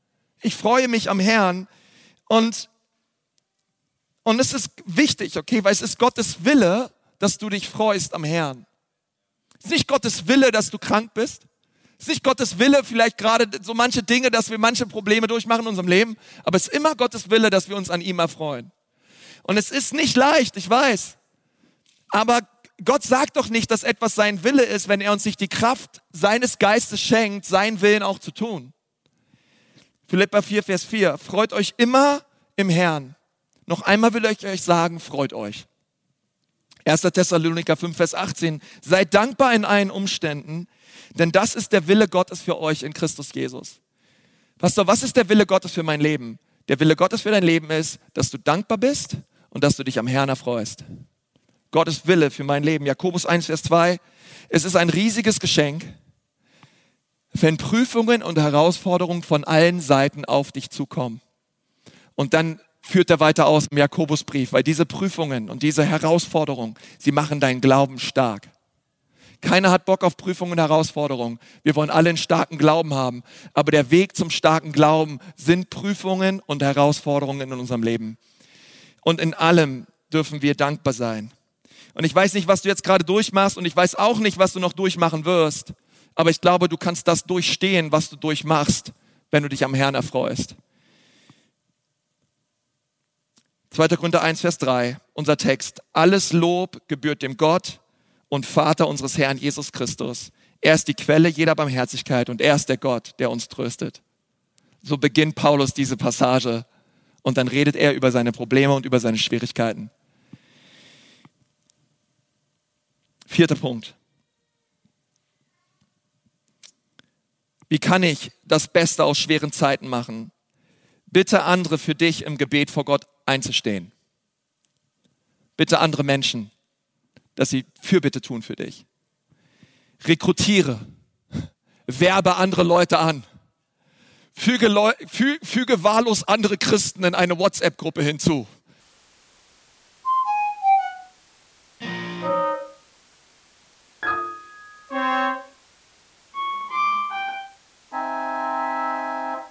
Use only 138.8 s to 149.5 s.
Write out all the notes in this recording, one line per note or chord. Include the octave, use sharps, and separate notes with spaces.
C6
G#5
G5
F#5
F3 A#3
D#4 C5 C#5 E6
D#6 G#6
C4 C5 C#5
C#6
C6 D6
G5
C4 D#4 E5 G#5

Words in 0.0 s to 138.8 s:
Ich freue mich am Herrn. Und, und es ist wichtig, okay, weil es ist Gottes Wille, dass du dich freust am Herrn. Ist nicht Gottes Wille, dass du krank bist. Es ist nicht Gottes Wille, vielleicht gerade so manche Dinge, dass wir manche Probleme durchmachen in unserem Leben. Aber es ist immer Gottes Wille, dass wir uns an ihm erfreuen. Und es ist nicht leicht, ich weiß. Aber Gott sagt doch nicht, dass etwas sein Wille ist, wenn er uns nicht die Kraft seines Geistes schenkt, seinen Willen auch zu tun. Philippa 4, Vers 4. Freut euch immer im Herrn. Noch einmal will ich euch sagen, freut euch. 1. Thessaloniker 5, Vers 18. Seid dankbar in allen Umständen, denn das ist der Wille Gottes für euch in Christus Jesus. Pastor, was ist der Wille Gottes für mein Leben? Der Wille Gottes für dein Leben ist, dass du dankbar bist und dass du dich am Herrn erfreust. Gottes Wille für mein Leben. Jakobus 1, Vers 2. Es ist ein riesiges Geschenk, wenn Prüfungen und Herausforderungen von allen Seiten auf dich zukommen. Und dann führt er weiter aus im Jakobusbrief, weil diese Prüfungen und diese Herausforderungen, sie machen deinen Glauben stark. Keiner hat Bock auf Prüfungen und Herausforderungen. Wir wollen alle einen starken Glauben haben. Aber der Weg zum starken Glauben sind Prüfungen und Herausforderungen in unserem Leben. Und in allem dürfen wir dankbar sein. Und ich weiß nicht, was du jetzt gerade durchmachst und ich weiß auch nicht, was du noch durchmachen wirst. Aber ich glaube, du kannst das durchstehen, was du durchmachst, wenn du dich am Herrn erfreust. 2. Korinther 1, Vers 3, unser Text. Alles Lob gebührt dem Gott und Vater unseres Herrn Jesus Christus. Er ist die Quelle jeder Barmherzigkeit und er ist der Gott, der uns tröstet. So beginnt Paulus diese Passage und dann redet er über seine Probleme und über seine Schwierigkeiten. Vierter Punkt. Wie kann ich das Beste aus schweren Zeiten machen? Bitte andere für dich im Gebet vor Gott einzustehen. Bitte andere Menschen, dass sie Fürbitte tun für dich. Rekrutiere, werbe andere Leute an. Füge, Leu füge wahllos andere Christen in eine WhatsApp-Gruppe hinzu.